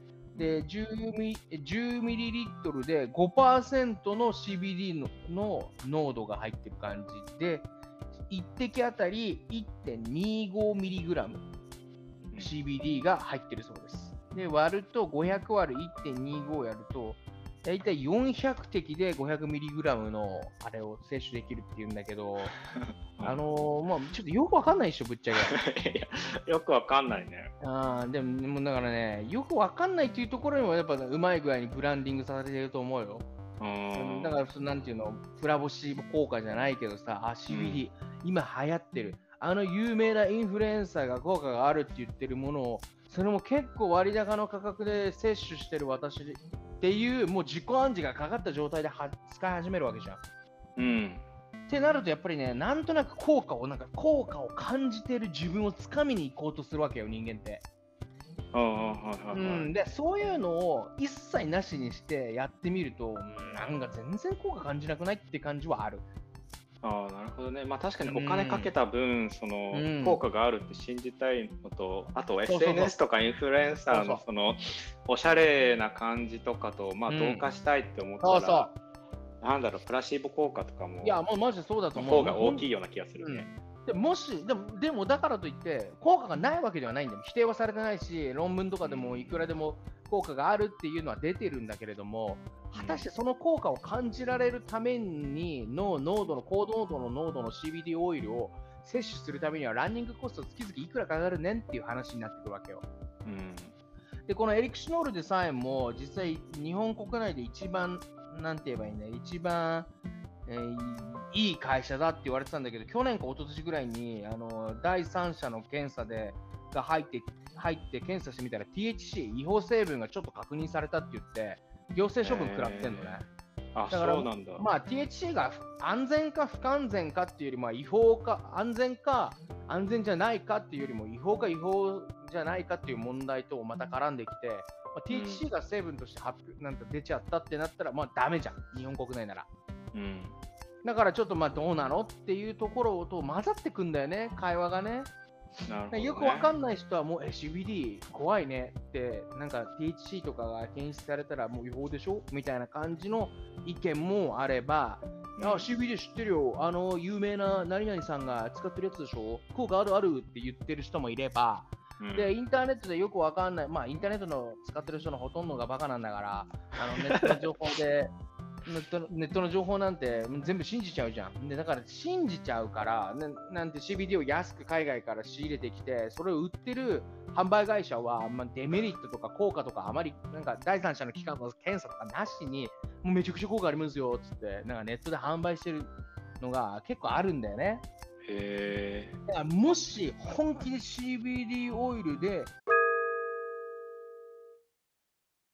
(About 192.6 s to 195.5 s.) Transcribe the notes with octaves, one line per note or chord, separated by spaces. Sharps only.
G#4 A#4 E5 D#6 G#6 D#7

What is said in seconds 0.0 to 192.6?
で、10ミ10ミリリットルで5%の CBD のの濃度が入ってる感じで、1滴あたり1.25ミリグラム CBD が入ってるそうです。で、割ると500割る1.25やると、だいたい400滴で 500mg のあれを摂取できるっていうんだけど、あのーまあ、ちょっとよくわかんないでしょ、ぶっちゃけ。よくわかんないね。あーでも、だからね、よくわかんないっていうところにも、やっぱうまい具合にブランディングされてると思うよ。うん。だから、なんていうの、プラボシ効果じゃないけどさ、あ、CBD、今流行ってる。あの有名なインフルエンサーが効果があるって言ってるものを、それも結構割高の価格で摂取してる私っていう、もう自己暗示がかかった状態では使い始めるわけじゃん。うん。ってなると、やっぱりね、なんとなく効果を、なんか効果を感じてる自分をつかみに行こうとするわけよ、人間って。うん、で、そういうのを一切なしにしてやってみると、うんなんか全然効果感じなくないって感じはある。ああ、なるほどね。まあ確かにお金かけた分、そのうん効果があるって信じたいのと、あとそうそう SNS とかインフルエンサーそうそうのその おしゃれな感じとかと、まあうん同化したいって思ったそうら、そなんだろう、プラシーボ効果とかも、う。いや、もうマジでそうだと思う。の方が大きいような気がするね。でもしでも、でもだからといって、効果がないわけではないんだよ。否定はされてないし、論文とかでもいくらでも効果があるっていうのは出てるんだけれども、果たしてその効果を感じられるためにの濃度の、高濃度の濃度の CBD オイルを 摂取するためには、ランニングコスト月々いくらかかるねんっていう話になってくるわけよ。うん。で、このエリクシノールでさえも、実際、日本国内で一番、なんて言えばいいんだ一番、えーいい会社だって言われてたんだけど、去年か一昨年ぐらいに、あの第三者の検査でが入って 入って検査してみたら、THC、違法成分がちょっと確認されたって言って、行政処分食らってんのね。あ、だからそうなんだ。まあ、THC が安全か不完全かっていうより、まあ、違法か安全か 安全じゃないかっていうよりも違法か違法じゃないかっていう問題とまた絡んできて、ま あ、THC が成分として発表なんか出ちゃったってなったら、まあ、ダメじゃん、日本国内なら。うん。だからちょっとまあどうなのっていうところと混ざってくんだよね、会話がね。ね。よくわかんない人はもう、え、CBD 怖いねって、なんか THC とかが検出されたらもう違法でしょみたいな感じの 意見もあれば、う んあ、CBD 知ってるよ。あの、有名な何々さんが使ってるやつでしょ？効果あるあるって言ってる人もいれば、うんで、インターネットでよくわかんない、まあ、インターネットの使ってる人のほとんどがバカなんだから、あのネットの情報で、ネットのネットの情報なんて全部信じちゃうじゃん。でだから信じちゃうから、ななんて CBD を安く海外から仕入れてきて、それを売ってる 販売会社は、まあ、デメリットとか効果とかあまりなんか第三者の機関の検査とかなしに、もうめちゃくちゃ効果ありますよっつって、なんかネットで販売してるのが結構あるんだよね。へえ。だからもし本気で CBD オイルで